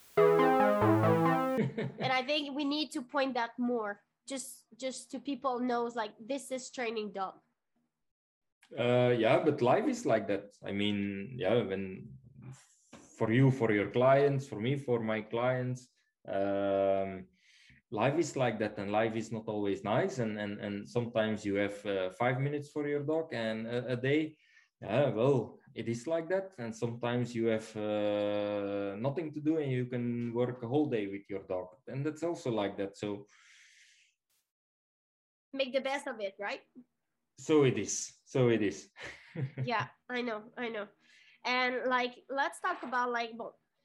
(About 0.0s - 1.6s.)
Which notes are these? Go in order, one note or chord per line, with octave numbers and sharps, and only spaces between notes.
E3 G#4
C4
G#3
A2
E3
C4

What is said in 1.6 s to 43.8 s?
And i think we need to point that more just just to people knows like this is training dog uh, yeah but life is like that. I mean yeah when for you for your clients for me for my clients um, life is like that and life is not always nice and and, and sometimes you have uh, five minutes for your dog and a, a day. Yeah well it is like that and sometimes you have uh, nothing to do and you can work a whole day with your dog and that's also like that so. Make the best of it right so it is so it is yeah i know i know and like let's talk about like well,